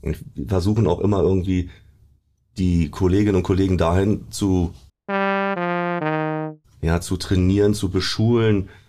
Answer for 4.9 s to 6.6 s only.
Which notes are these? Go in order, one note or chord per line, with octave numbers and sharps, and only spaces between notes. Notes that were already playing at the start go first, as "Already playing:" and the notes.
G3
F3
D#3